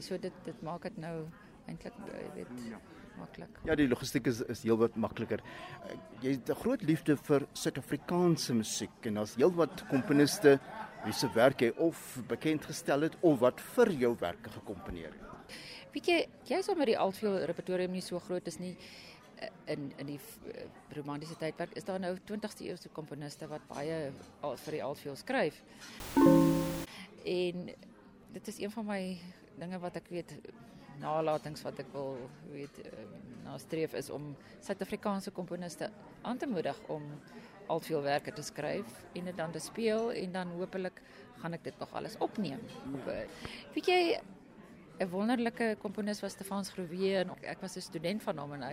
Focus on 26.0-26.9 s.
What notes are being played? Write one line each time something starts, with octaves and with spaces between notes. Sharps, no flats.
E3 C#4 E4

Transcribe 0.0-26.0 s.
So dit dit maak dit nou eintlik jy weet ja. maklik. Ja, die logistiek is is heelwat makliker. Uh, jy het 'n groot liefde vir Suid-Afrikaanse musiek en daar's heelwat komponiste wie se werk jy of bekend gestel het of wat vir jou werke gekomponeer het. Weet jy, jy sou met die altveel repertorium nie so groot is nie eh, in in die uh, romantiese tydperk is daar nou 20ste eeuse komponiste wat baie al, vir die altveel skryf.